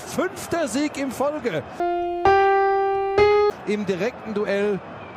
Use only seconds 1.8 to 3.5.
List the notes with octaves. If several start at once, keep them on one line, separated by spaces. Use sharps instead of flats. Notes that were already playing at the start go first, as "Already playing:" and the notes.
Already playing: F4
G4
G#4